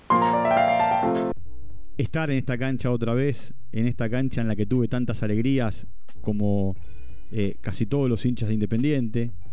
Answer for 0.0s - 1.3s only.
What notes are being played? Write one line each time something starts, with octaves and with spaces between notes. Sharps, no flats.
A#2 F3 A#3 C6
A#5
D5
E5
G5
F5
F5
A5
G5
C3 F3 A3 F5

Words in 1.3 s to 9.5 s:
Estar en esta cancha otra vez, en esta cancha en la que tuve tantas alegrías como eh, casi todos los hinchas de Independiente.